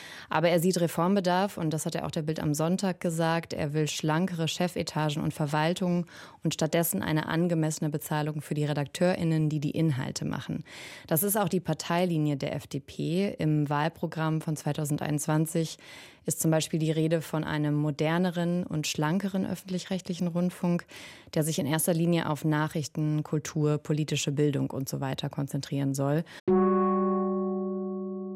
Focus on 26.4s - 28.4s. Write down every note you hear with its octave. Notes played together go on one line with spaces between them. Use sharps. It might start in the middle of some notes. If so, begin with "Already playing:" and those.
G3 F#4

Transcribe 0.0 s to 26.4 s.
Aber er sieht Reformbedarf und das hat er auch der Bild am Sonntag gesagt. Er will schlankere Chefetagen und Verwaltungen und stattdessen eine angemessene Bezahlung für die RedakteurInnen, die die Inhalte machen. Das ist auch die Parteilinie der FDP. Im Wahlprogramm von 2021 ist zum Beispiel die Rede von einem moderneren und schlankeren öffentlich-rechtlichen Rundfunk, der sich in erster Linie auf Nachrichten, Kultur, politische Bildung und so weiter konzentrieren soll.